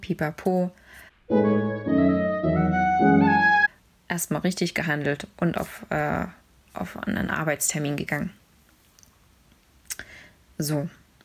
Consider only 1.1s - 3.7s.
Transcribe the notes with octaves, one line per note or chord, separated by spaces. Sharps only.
A2 G#3 D#4 B4
C#5
F#2 D#3 A3 D#4 D#5
E5
D#5
E2 D#3 F#3 E5
F#5
F#5
F#2 E3 G#3 C#4 G#4
A5
G#5